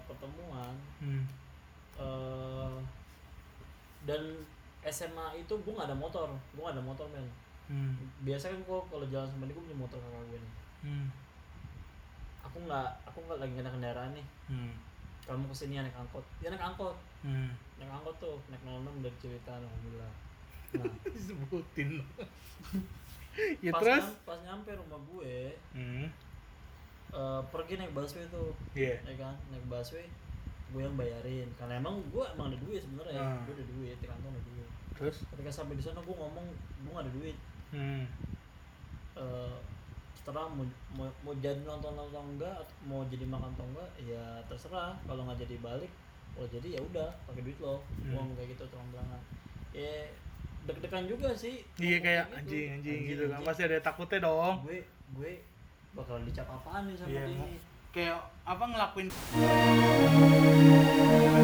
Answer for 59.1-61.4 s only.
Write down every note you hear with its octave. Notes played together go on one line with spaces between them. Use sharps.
A#2 A#3 D#4 A#5
C#6
D#3 C#4
D#3 C#4 A#5
D#3 A#3 D#4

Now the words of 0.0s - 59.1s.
pertemuan Hmm. eh, dan SMA itu gue nggak ada motor gue nggak ada motor men Hmm. biasa kan gue kalau jalan sama dia gue punya motor kakak gue nih Hmm. Aku nggak aku nggak lagi ada kendaraan nih. Hmm. kamu ke sini naik angkot. Ya naik angkot. Hmm. naik angkot tuh naik 06 dari cerita alhamdulillah. Nah disebutin ya pas, terus? nyam- pas nyampe rumah gue hmm. eh, pergi naik busway tuh. Iya. ya kan? Naik busway gue yang bayarin. Karena emang gue emang ada duit sebenarnya. Ah. gue ada duit di kantong ada duit. Terus? Ketika sampai di sana gue ngomong gue gak ada duit. Hmm. Eh, setelah mau, mau, mau jadi nonton atau enggak atau mau jadi makan atau enggak ya terserah. Kalau nggak jadi balik kalau jadi ya udah pakai duit lo Hmm. uang kayak gitu terang terangan ya deg-degan juga sih. Iya kayak gitu. anjing anjing gitu kan. anjing. pasti ada takutnya dong. Gue gue bakalan dicap apaan nih sama Iya, dia kayak apa ngelakuin